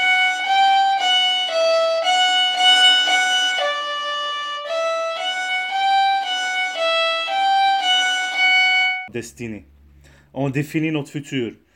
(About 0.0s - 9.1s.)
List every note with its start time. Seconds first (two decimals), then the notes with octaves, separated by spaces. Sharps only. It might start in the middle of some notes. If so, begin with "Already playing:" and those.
Already playing: F#5
0.46 G5
0.99 F#5
1.51 E5
2.04 F#5
2.56 F#5
3.09 F#5
3.61 D5
4.67 E5
5.19 F#5
5.72 G5
6.25 F#5
6.77 E5
7.30 G5
7.82 F#5
8.35 F#5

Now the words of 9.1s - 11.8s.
destinée. On définit notre futur.